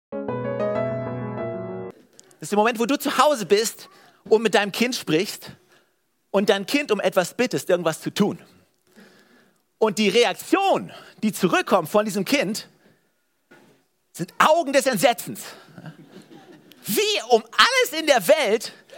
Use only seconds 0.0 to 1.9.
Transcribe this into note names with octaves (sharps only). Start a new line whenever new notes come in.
G#3 C#4
B2 B4
G#3 C#5
G#3 D#5
B2 E5
B2
B2
G#3
A#2 E5
F#3
F#3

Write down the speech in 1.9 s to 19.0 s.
das ist der Moment, wo du zu Hause bist und mit deinem Kind sprichst und dein Kind um etwas bittest, irgendwas zu tun. Und die Reaktion, die zurückkommt von diesem Kind, sind Augen des Entsetzens. Wie um alles in der Welt